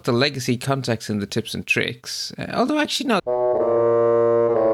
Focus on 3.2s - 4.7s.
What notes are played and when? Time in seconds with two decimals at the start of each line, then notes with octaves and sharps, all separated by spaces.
3.27 B2
3.54 A2
3.59 A#2
4.49 A#2
4.55 A2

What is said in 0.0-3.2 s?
the legacy context in the tips and tricks, uh, although actually no,